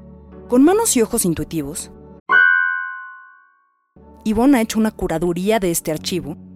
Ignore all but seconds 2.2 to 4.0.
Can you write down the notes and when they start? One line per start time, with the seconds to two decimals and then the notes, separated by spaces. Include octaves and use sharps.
2.29 C6 C#6 F#6 G6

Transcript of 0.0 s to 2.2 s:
Con manos y ojos intuitivos,